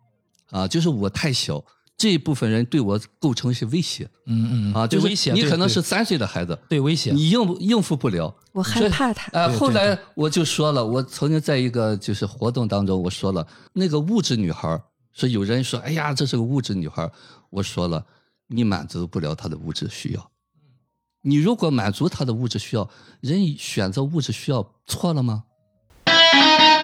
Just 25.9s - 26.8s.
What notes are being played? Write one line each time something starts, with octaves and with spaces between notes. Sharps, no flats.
E4
C#4
D#4
D#4